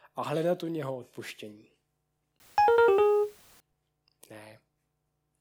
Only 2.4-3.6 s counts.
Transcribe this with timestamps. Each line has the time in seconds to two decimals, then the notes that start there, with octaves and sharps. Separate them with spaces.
2.58 G#5
2.68 A#4
2.78 A#4
2.88 G4
2.98 G#4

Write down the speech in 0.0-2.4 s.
a hledat u něho odpuštění.